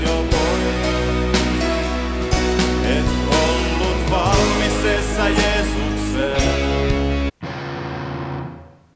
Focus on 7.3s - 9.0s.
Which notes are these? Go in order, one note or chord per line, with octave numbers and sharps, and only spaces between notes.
E2 C#3 F4 B4 C#5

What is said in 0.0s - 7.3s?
jo pois. Et ollut valmis Jeesukseen.